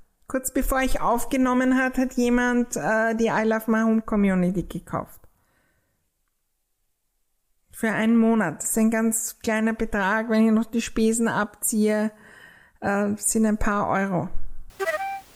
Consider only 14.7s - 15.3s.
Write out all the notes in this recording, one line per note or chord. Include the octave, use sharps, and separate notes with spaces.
G4
E5
D#5
G5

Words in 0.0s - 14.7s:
Kurz bevor ich aufgenommen hat, hat jemand äh, die I Love My Home Community gekauft für einen Monat. Das ist ein ganz kleiner Betrag. Wenn ich noch die Spesen abziehe, äh, sind ein paar Euro.